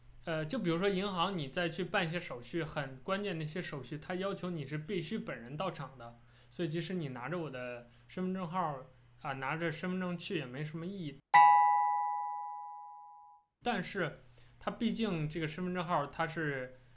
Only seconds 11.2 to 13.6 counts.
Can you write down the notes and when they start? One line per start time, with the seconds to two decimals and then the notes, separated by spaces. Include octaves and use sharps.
11.34 G#5 B5 B6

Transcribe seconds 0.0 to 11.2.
呃，就比如说银行，你再去办一些手续，很关键的一些手续，他要求你是必须本人到场的。所以即使你拿着我的身份证号啊，拿着身份证去也没什么意义。